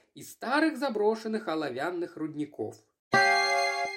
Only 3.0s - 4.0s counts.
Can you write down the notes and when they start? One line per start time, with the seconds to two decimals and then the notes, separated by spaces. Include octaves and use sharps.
3.14 G4 C#5 F5 G#5 C7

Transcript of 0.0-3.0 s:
и старых заброшенных оловянных рудников.